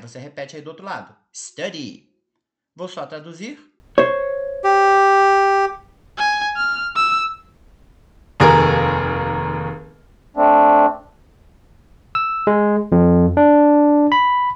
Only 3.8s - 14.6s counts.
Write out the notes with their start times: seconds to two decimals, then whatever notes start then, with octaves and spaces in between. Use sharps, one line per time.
3.98 C5 C#5
4.64 G4
6.18 G#5
6.57 F6
6.96 E6
8.40 F1 D#2 G#4 A#4
10.37 A3 C4 D4
12.15 E6
12.47 G#3
12.92 F2
13.37 D4
14.12 B5